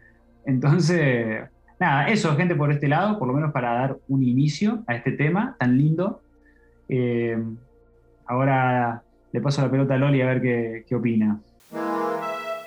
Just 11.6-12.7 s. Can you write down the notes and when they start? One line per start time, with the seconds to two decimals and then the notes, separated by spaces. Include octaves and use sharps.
11.72 E3 G#3 A#3
12.21 E5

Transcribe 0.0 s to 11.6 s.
Entonces, nada, eso, gente, por este lado, por lo menos para dar un inicio a este tema tan lindo. Eh, ahora le paso la pelota a Loli a ver qué, opina